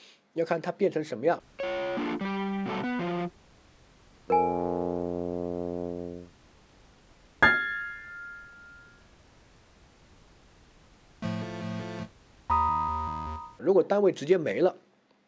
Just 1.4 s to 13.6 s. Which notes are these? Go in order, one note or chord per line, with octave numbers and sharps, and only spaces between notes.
F4 C#5
A#3 D4 F4 A4
G3 G4
B2 F#3 G3 A3 A4
B3
F3 F#3 F4
F2 A#4 G#5
F6 G#6 A6 C7
A2 F3 A3
D#2 A#5 B5 D#6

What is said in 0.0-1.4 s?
要看它变成什么样。